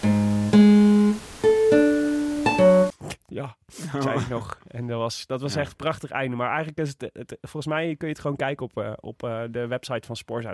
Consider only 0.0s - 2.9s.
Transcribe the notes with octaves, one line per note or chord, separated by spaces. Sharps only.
G#2
G#3
A4
D4
A5
F#3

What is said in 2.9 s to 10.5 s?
Ja, zei ik nog. En dat was, dat was Ja. echt een prachtig einde. Maar eigenlijk is het, het- volgens mij kun je het gewoon kijken op, eh, op eh, de website van Sporza.